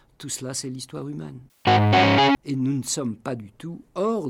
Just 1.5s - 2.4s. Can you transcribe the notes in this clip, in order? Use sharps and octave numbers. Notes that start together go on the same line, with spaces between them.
G#2 F#4
C#4 F#4
G#4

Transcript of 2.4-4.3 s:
Et nous ne sommes pas du tout hors